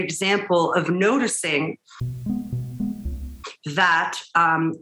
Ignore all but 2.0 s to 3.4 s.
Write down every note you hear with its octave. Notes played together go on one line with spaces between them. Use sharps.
B2
G#3 B3
B2
G#3 B3
C#2